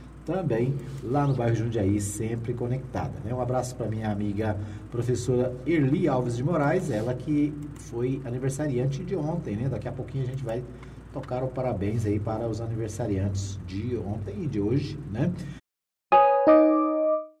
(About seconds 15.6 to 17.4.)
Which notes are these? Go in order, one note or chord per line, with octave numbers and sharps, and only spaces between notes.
B4 C#5 G#5 D#6
D#4 D#5 D6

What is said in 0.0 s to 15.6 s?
também lá no bairro Jundiaí, sempre conectada. Né? Um abraço para minha amiga professora Erli Alves de Moraes, ela que foi aniversariante de ontem, né? Daqui a pouquinho a gente vai tocar o parabéns aí para os aniversariantes de ontem e de hoje, né?